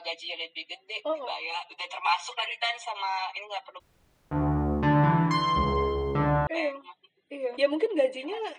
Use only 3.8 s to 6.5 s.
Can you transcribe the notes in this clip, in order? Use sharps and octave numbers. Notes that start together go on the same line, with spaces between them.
D2
D3
E3
C6
C#2
D3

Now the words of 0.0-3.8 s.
gajinya lebih gede Oh. dibayar udah termasuk lagi kan sama ini nggak perlu